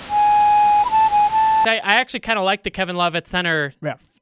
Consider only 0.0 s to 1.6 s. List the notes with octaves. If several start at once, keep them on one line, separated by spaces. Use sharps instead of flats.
G#5
B5
A5
G#5
A5